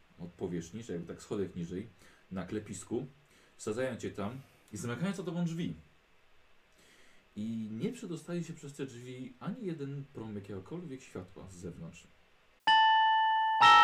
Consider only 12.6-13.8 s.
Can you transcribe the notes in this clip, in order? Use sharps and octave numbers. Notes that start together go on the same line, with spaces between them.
A5 A6 F#7
G#5 A#5 E6 A#6 E7 G7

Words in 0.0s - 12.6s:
od powierzchni, jakby tak schodek niżej, na klepisku. Wsadzają cię tam i zamykają za tobą drzwi. I nie przedostaje się przez te drzwi ani jeden promyk jakiegokolwiek światła z zewnątrz.